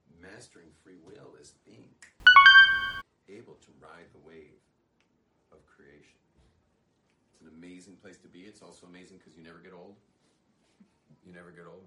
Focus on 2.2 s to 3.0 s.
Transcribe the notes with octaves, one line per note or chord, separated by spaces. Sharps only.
F#6
C#6
G6